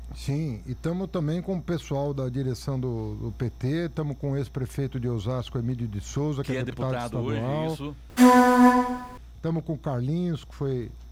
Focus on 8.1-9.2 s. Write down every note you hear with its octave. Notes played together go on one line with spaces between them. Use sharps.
B3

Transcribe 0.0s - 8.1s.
Sim, e estamos também com o pessoal da direção do, do PT, estamos com o ex-prefeito de Osasco, Emílio de Souza, que, que é, é deputado, deputado hoje, isso.